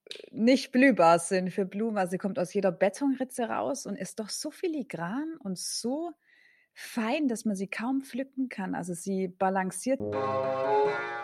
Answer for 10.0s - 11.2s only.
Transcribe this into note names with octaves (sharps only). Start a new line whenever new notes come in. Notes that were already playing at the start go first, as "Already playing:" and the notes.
Already playing: G#2
C3
C3
C#3
A#2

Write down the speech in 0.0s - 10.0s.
nicht blühbar sind für Blumen. Also sie kommt aus jeder Betonritze raus und ist doch so filigran und so fein, dass man sie kaum pflücken kann. Also sie balanciert